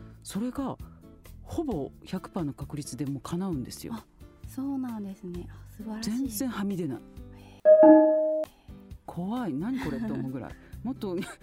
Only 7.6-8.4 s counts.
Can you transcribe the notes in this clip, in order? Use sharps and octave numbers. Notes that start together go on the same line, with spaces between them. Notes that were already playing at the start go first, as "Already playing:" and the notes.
D#5
D#4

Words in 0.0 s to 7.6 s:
それが ほぼ100%の確率でもう叶うんですよ。そうなんですね。素晴らしい。全然はみ出ない。